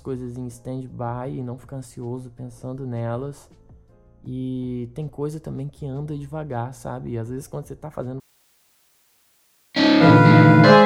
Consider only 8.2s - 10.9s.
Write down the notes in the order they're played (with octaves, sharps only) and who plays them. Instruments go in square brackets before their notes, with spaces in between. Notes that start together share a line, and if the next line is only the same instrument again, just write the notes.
[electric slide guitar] C#4 D#4
[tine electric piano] A#2 D3 E3 [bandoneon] B4 F5
[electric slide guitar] D#3 A3
[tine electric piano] G#3 G#5 C6 [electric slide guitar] G#4 [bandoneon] C5 D5 E5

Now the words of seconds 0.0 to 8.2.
coisas em stand-by e não ficar ansioso pensando nelas. E tem coisa também que anda devagar, sabe? E às vezes quando você tá fazendo